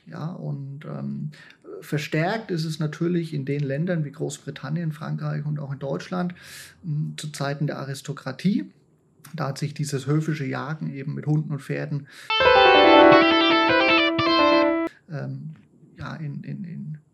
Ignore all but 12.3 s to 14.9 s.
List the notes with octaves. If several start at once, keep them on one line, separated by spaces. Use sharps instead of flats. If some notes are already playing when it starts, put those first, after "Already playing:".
Already playing: A4
C5
B4
G4
F#4
D4
E4
D4
F#4
E4
F#4
G4
A4
G4
E4 A4
B4 C5
G4
E4 A4
D5
D5
E4 C5
D4
E4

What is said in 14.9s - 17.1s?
ähm, ja, in, in, in